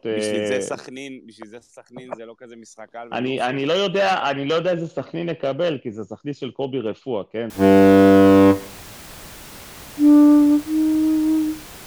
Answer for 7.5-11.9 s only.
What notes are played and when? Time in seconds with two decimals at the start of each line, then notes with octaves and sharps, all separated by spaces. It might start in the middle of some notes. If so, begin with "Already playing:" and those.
7.57 G2
9.99 D4
10.66 D#4